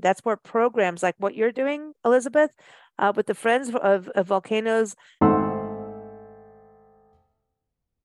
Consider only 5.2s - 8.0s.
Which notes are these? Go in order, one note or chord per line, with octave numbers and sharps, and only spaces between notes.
G#1 A3 C4 F#5 C6 E6